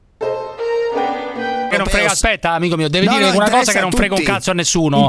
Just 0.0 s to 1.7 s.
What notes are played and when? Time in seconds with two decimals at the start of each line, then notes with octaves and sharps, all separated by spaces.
0.21 A4 C5 D#5
0.58 A#4 A#5
0.93 B3 C#4 D4 B4 G5
1.35 A#3 B4 G5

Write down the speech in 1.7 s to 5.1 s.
che non frega. Aspetta, amico mio, deve No, dire no, una cosa che non a frega un cazzo a nessuno.